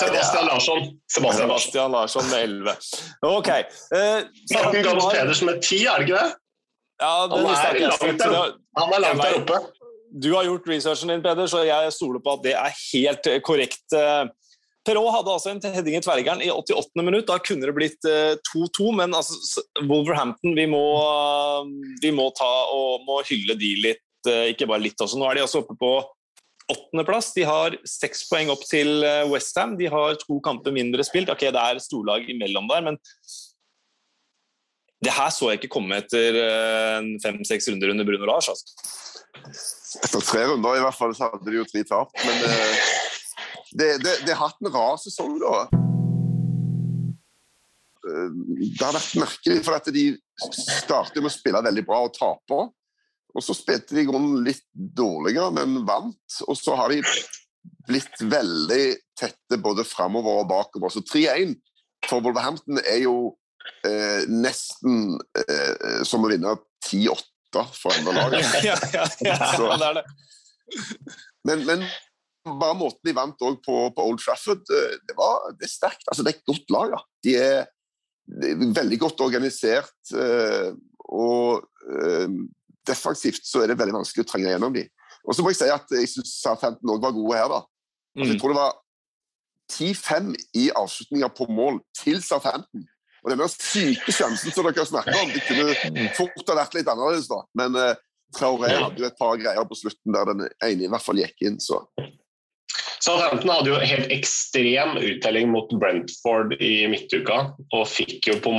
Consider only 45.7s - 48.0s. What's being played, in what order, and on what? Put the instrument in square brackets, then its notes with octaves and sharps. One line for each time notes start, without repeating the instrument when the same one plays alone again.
[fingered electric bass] B2 E3 F#3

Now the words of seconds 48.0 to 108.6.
Det har vært merkelig, for at de startet med å spille veldig bra og tape. Og så spilte de i grunnen litt dårligere, men vant. Og så har de blitt veldig tette både framover og bakover. Så 3-1 for Wolverhampton er jo eh, nesten eh, som å vinne 10-8 for andre lag. ja, ja, ja, ja, det er det. Men, men bare måten de vant òg på, på Old Trafford, eh, det, var, det er sterkt. Altså, det er et godt lag. Ja. De, er, de er veldig godt organisert, eh, og eh, defensivt så er det veldig vanskelig å trenge gjennom dem. Og så må jeg si at jeg syns Southampton òg var gode her. da. Altså, jeg Mm. tror det var 10-5 i avslutninger på mål til Southampton. Og denne syke sjansen som dere snakker om, det kunne fort ha vært litt annerledes, da. Men Traoré hadde jo et par greier på slutten der den ene i hvert fall gikk inn, så Southampton hadde jo helt ekstrem uttelling mot Brentford i midtuka, og fikk jo på en